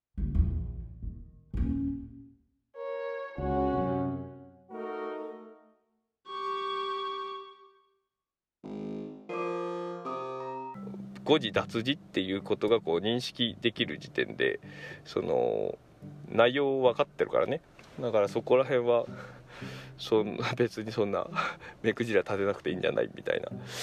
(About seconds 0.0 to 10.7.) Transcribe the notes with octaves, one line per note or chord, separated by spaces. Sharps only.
F#1 D3
A#1 E2
D#3
D#1 C#4
A#4 C#5
C#2 C#4 F#4
F#2 C3
A3 D#4 F#4 A#4
G4 C#6
G#1
F3 A#4 D5 D6
C3 D6 D#6
A#5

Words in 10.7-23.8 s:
誤字脱字っていうことがこう認識できる時点でその内容分かってるからね。だからそこら辺はそんな別にそんな目くじら立てなくていいんじゃないみたいな